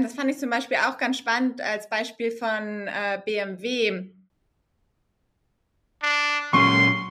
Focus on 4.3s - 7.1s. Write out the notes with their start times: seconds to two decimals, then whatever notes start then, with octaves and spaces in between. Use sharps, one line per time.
6.03 D4
6.53 A#2 F#3 C#4 C6 C#6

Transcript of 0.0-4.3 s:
Das fand ich zum Beispiel auch ganz spannend als Beispiel von äh, BMW.